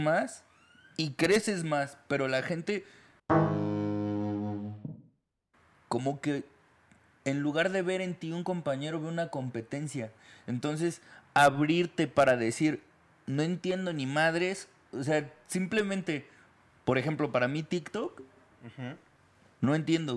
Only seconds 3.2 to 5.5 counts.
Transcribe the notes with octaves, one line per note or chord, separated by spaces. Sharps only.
G#2 D#3 E3 A3